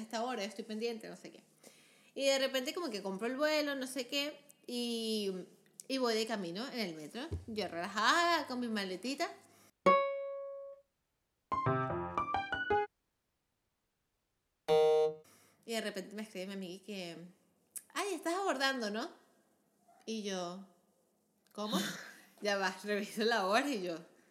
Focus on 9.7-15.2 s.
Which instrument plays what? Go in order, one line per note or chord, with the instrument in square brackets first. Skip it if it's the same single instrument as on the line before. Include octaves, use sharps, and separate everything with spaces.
[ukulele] C#5
[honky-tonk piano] C6
C3
F2
D6
G5
F#6
G#4
[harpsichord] D#3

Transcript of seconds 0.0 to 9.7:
a esta hora, estoy pendiente, no sé qué. Y de repente, como que compro el vuelo, no sé qué, y, y voy de camino en el metro, yo relajada con mi maletita,